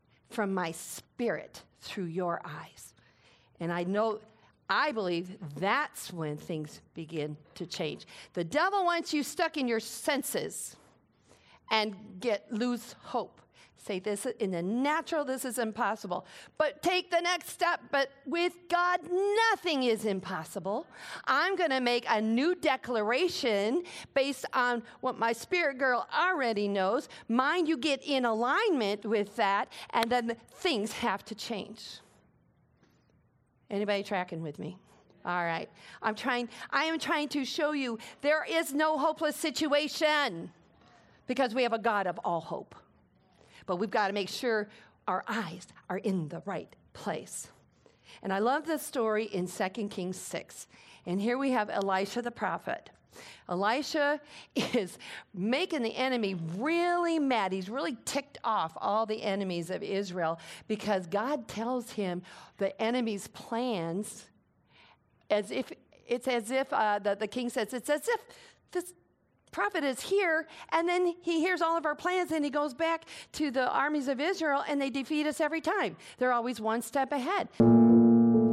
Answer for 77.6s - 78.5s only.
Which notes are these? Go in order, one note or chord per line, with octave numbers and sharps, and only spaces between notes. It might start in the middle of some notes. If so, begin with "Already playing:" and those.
Already playing: A#2 A3
A#2
A3